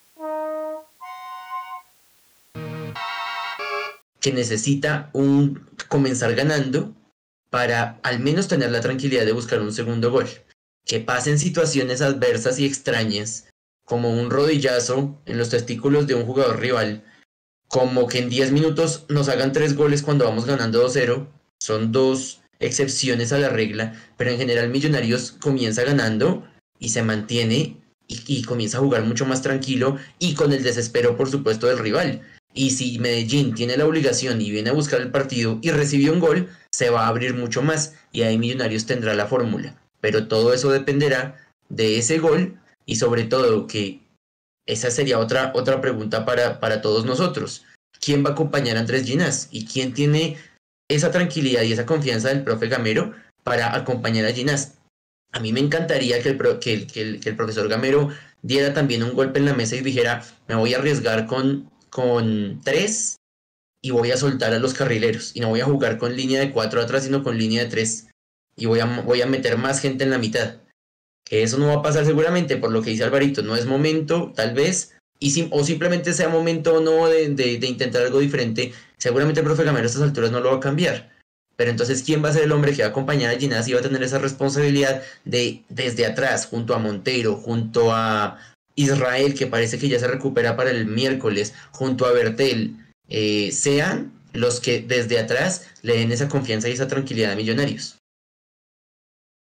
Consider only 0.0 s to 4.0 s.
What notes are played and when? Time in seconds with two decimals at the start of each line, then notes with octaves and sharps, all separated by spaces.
0.19 D#4
1.01 F#5 A#5 C6
2.55 A#2 D#3
2.95 F5 G5 A#5 B5 C#6 E6
3.59 G#4 D5 F5 C#6 D6 E6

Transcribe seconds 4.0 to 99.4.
que necesita un comenzar ganando para al menos tener la tranquilidad de buscar un segundo gol que pasen situaciones adversas y extrañas, como un rodillazo en los testículos de un jugador rival, como que en 10 minutos nos hagan 3 goles cuando vamos ganando 2-0, son dos excepciones a la regla, pero en general Millonarios comienza ganando y se mantiene y, comienza a jugar mucho más tranquilo y con el desespero por supuesto del rival. Y si Medellín tiene la obligación y viene a buscar el partido y recibió un gol, se va a abrir mucho más y ahí Millonarios tendrá la fórmula. Pero todo eso dependerá de ese gol y sobre todo que esa sería otra, otra pregunta para, para todos nosotros. ¿Quién va a acompañar a Andrés Ginas? ¿Y quién tiene esa tranquilidad y esa confianza del profe Gamero para acompañar a Ginas? A mí me encantaría que el, que, que el profesor Gamero diera también un golpe en la mesa y dijera, me voy a arriesgar con con tres y voy a soltar a los carrileros y no voy a jugar con línea de cuatro atrás, sino con línea de tres y voy a, voy a meter más gente en la mitad. Que eso no va a pasar seguramente, por lo que dice Alvarito, no es momento, tal vez, y o simplemente sea momento o no de, de, intentar algo diferente. Seguramente el profe Gamero a estas alturas no lo va a cambiar. Pero entonces, ¿quién va a ser el hombre que va a acompañar a Ginás y va a tener esa responsabilidad de desde atrás, junto a Montero, junto a, Israel, que parece que ya se recupera para el miércoles, junto a Bertel, eh, sean los que desde atrás le den esa confianza y esa tranquilidad a Millonarios.